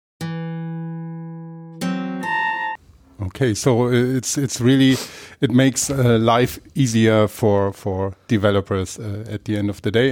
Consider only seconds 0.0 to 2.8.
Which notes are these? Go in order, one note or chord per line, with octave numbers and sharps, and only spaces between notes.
E3
F#3 C4
C5 A5 A#5